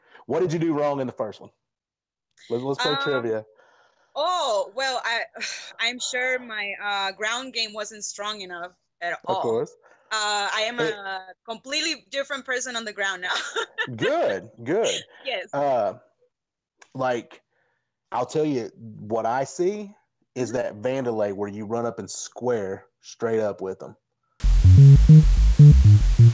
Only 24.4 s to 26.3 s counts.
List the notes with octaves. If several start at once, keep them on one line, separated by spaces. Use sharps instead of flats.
F1
F#2
C#3
G#1
D#3
F1
G#1
D3
C2
G#2
F1
A#2